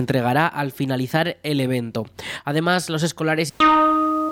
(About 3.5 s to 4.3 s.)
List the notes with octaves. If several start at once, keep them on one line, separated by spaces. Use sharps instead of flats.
D#4 D#6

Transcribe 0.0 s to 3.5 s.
entregará al finalizar el evento. Además, los escolares